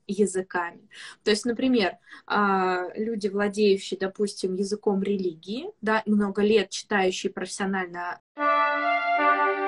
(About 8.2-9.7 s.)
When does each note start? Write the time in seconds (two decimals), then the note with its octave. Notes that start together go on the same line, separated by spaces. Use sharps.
8.39 D4 E5
8.79 F5
9.18 D4 G4